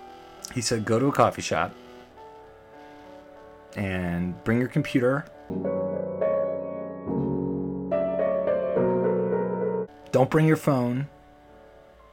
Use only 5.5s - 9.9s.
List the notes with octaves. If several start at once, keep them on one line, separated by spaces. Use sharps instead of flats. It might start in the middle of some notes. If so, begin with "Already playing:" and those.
Already playing: F#2 D#3 G3 A#3
B4 C#5
C5 D5
C#5 D#5
D2 C#3 F#3 A#3
D5 E5
C#5 D#5
C5 D5
B2 F#3 A#3 A#4 C5
A4 B4
G#4 A#4
A4 B4